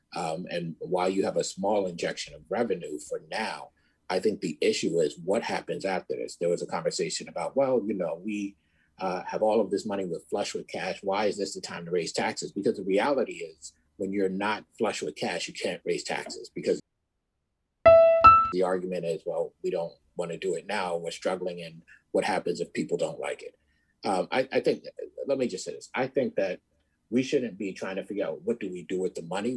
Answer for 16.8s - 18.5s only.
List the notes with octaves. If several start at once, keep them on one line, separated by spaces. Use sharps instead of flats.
E5
E6